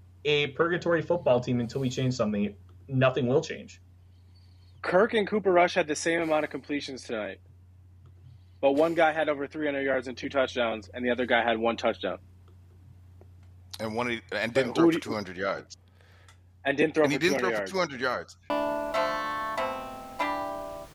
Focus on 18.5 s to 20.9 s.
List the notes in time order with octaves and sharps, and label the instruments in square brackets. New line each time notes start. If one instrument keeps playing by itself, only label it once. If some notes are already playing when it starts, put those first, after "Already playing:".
Already playing: [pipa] E3 A3 D4
D3 F3 A3
B2 A3 C4
E3 G3 D4 G4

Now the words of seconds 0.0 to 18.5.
a purgatory football team until we change something. Nothing will change. Kirk and Cooper Rush had the same amount of completions tonight, but one guy had over 300 yards and two touchdowns, and the other guy had one touchdown And one and didn't throw for 200 yards. and didn't throw And he for didn't throw yards. for 200 yards.